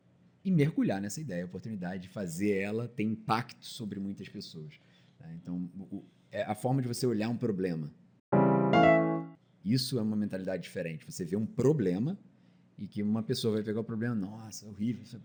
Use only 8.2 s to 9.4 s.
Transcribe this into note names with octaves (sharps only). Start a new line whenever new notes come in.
C#3 E3 G3 C4
E3 A3 C#4 F5
E5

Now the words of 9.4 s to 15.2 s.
Isso é uma mentalidade diferente. Você vê um problema e que uma pessoa vai pegar o problema, nossa, é horrível.